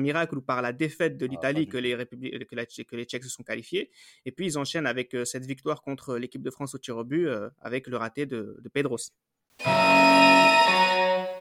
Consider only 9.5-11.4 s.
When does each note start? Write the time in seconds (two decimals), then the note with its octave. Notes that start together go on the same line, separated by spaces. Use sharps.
9.66 C#3 F#3 E5 A#5 D#7
10.68 F#4 C#5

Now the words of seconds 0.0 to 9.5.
miracle ou par la défaite de ah, l'Italie que les que, les Tchèques se sont qualifiés. Et puis ils enchaînent avec euh, cette victoire contre l'équipe de France au tir au but, avec le raté de, de Pedros.